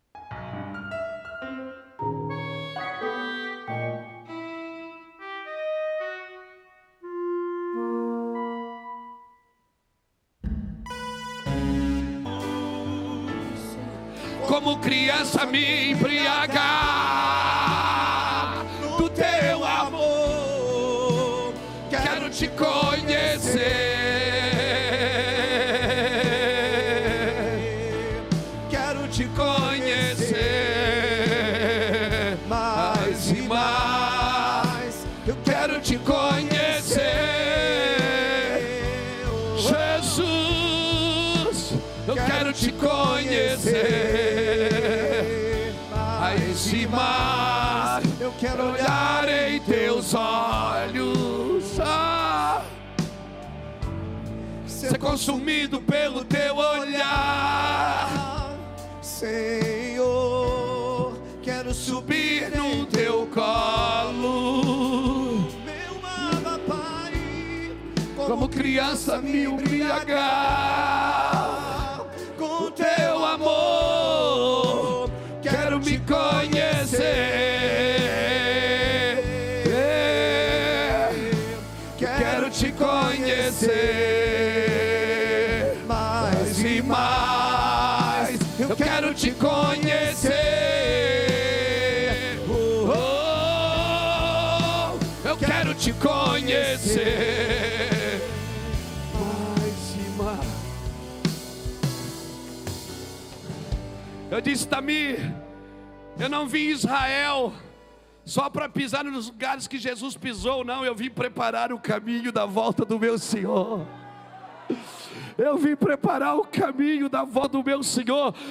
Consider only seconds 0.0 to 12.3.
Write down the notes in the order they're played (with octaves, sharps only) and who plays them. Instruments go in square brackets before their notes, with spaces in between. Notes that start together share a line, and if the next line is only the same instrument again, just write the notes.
[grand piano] G#5
B1
G2
F6
E5
F6
C4
[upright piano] D#1 D#3 G#4 [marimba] A#5
[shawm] C#5
[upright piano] F#5 D#6 B6
[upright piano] B3 [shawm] G4 [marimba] A4 G5 D#6
[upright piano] A#2 D#5 G#5 [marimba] G5 [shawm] C#6
[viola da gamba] E4
[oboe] G4
D#5
F#4
[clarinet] F4
[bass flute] A#3
[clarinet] B5
[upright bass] D#3 A3
[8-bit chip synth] B4 B5
[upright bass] C2 [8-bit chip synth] C#3 C#4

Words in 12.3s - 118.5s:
como criança me embriagar do teu amor, quero te conhecer mais e mais Eu quero olhar em teus olhos, ah, ser consumido pelo teu olhar, Senhor, quero subir subir no teu colo, meu amado Pai, como criança me embriagar conhecer, quero te conhecer. mais e mais. Eu quero te conhecer. Oh, eu quero te conhecer. Mais e mais. Eu disse, Tamir, eu não vim Israel só para pisar nos lugares que Jesus pisou, não. Eu vim preparar o caminho da volta do meu Senhor. Eu vim preparar o caminho da volta do meu Senhor,